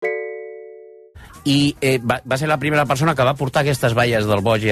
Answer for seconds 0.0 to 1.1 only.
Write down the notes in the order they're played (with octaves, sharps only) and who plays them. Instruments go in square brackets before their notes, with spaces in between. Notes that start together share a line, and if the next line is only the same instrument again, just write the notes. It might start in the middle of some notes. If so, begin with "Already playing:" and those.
[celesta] F#4 A4 D5 F5 B6 C#7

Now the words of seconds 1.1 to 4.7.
i eh, va, va ser la primera persona que va portar aquestes valles del Bogi